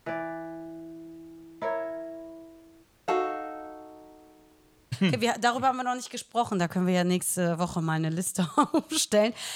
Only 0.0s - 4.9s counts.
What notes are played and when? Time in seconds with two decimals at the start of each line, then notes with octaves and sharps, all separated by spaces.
0.06 E3 D5
1.62 E4 A#4 C#5 E5
3.08 D#4 F#4 A4 F5